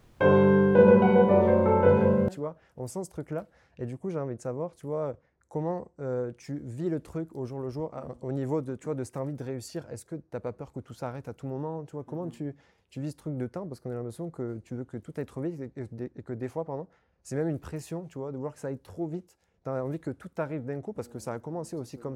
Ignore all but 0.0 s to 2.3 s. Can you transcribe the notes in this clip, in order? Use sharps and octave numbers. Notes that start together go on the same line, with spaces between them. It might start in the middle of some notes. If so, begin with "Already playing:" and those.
G2 D3 G3 C5
G2 F#3 A3 B4
B4
F#5
B4
F#2 F#3 A3 D5
C5
A4
G2 D3 A3 B4
C5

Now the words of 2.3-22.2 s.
tu vois. On sent ce truc-là. Et du coup, j'ai envie de savoir, tu vois, comment euh, tu vis le truc au jour le jour, à- au niveau de, tu vois, de cette envie de réussir? Est-ce que tu n'as pas peur que tout s'arrête à tout moment, tu vois Comment Mhm. tu, tu vis ce truc de temps? Parce qu'on a l'impression que tu veux que tout aille trop vite et que, des- et que des fois, pardon, c'est même une pression, tu vois, de vouloir que ça aille trop vite. Tu as envie que tout arrive d'un coup parce que ça a commencé aussi comme